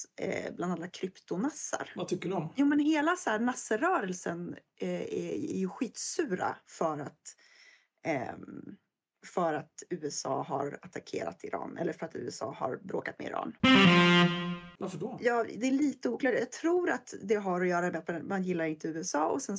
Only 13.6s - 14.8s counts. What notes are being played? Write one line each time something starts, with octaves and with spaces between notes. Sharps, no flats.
C4
G3
F3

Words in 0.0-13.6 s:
eh, bland alla kryptonassar. Vad tycker du om? Jo men hela så här nasserörelsen eh, är, är ju skitsura för att ehm, för att USA har attackerat Iran eller för att USA har bråkat med Iran.